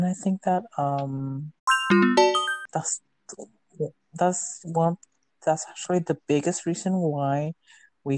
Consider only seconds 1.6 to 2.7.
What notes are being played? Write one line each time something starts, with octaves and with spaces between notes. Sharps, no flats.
C6 E6 G6 F7
G3 F4
B3
F#4 D5 A5
D#6 G7
G6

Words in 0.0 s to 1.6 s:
i think that um,